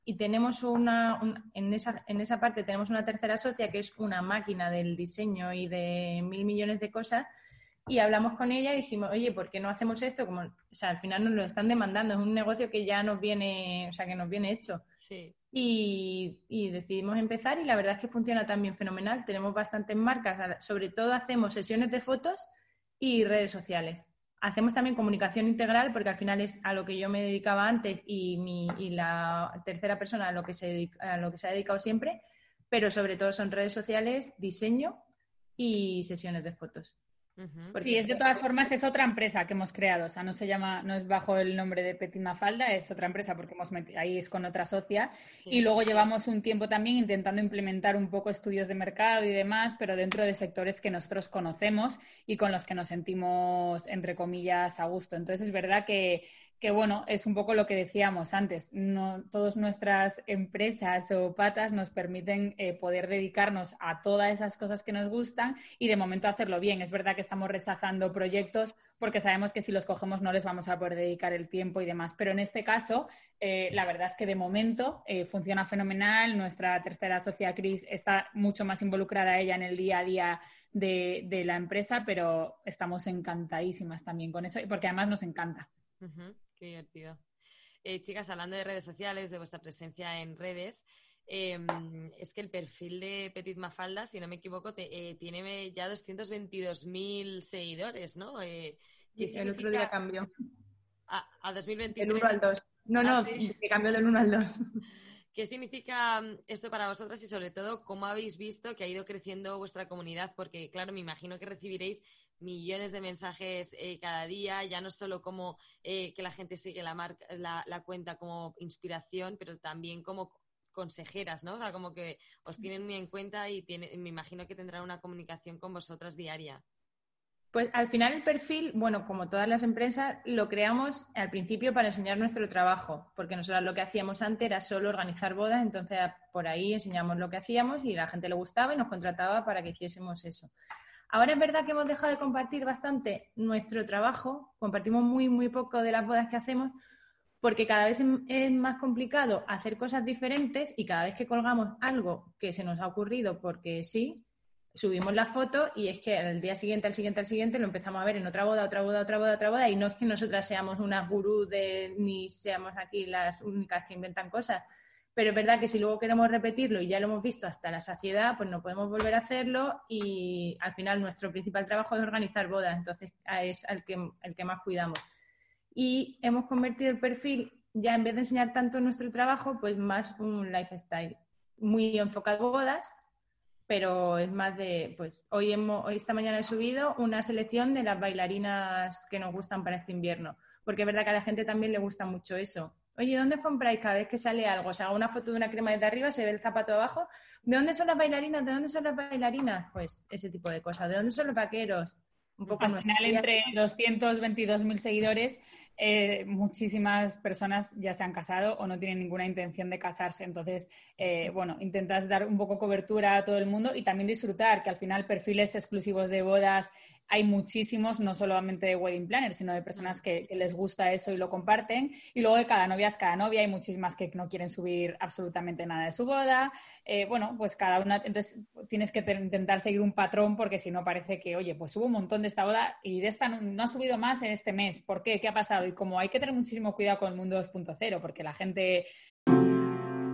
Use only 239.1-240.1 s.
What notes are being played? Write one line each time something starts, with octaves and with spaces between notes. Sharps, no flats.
C3 F3 F#3 A3 C4